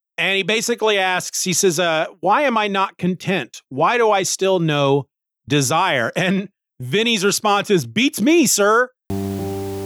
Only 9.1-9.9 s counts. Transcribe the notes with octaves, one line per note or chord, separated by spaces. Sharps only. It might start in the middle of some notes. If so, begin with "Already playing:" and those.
Already playing: G2 G3
G3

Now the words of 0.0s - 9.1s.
And he basically asks, he says, uh, Why am I not content? Why do I still know desire? And Vinny's response is, Beats me, sir,